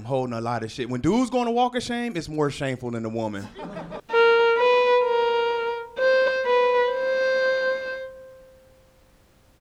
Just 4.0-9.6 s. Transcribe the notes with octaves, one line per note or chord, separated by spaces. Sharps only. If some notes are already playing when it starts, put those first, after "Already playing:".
A#4
B4
A#4
C5
B4
C5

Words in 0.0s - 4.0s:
holding a lot of shit. When dudes going to walk of shame, it's more shameful than the woman.